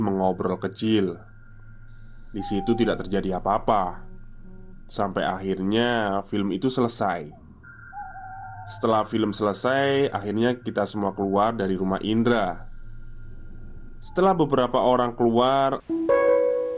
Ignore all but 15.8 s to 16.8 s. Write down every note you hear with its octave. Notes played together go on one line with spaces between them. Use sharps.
E4
B4 C#5
B4